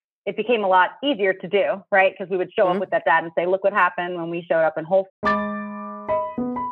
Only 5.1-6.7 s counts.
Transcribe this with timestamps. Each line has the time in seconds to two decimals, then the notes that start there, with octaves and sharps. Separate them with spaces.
5.23 G#3 B5 D6 A6
6.09 D#5 B5
6.38 B3
6.56 B5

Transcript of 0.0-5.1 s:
it became a lot easier to do, right? Because we would show mm-hmm. up with that data and say, look what happened when we showed up in Whole